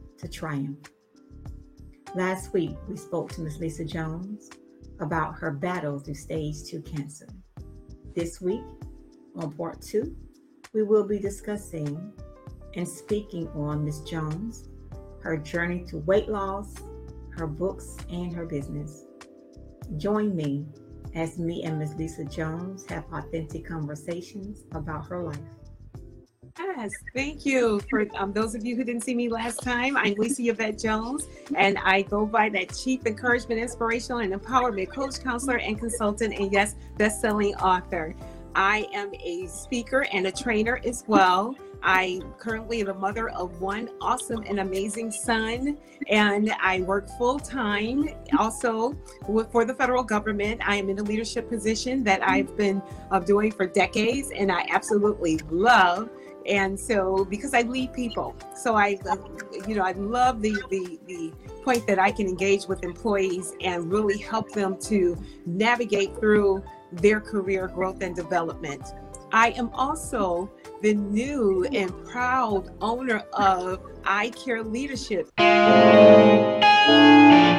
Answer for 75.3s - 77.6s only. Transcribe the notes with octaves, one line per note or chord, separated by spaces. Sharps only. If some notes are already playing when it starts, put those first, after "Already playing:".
G#3 F4
A2 C3 A3
D#5
G#4 G#5
A2 A3 D4
F3 D5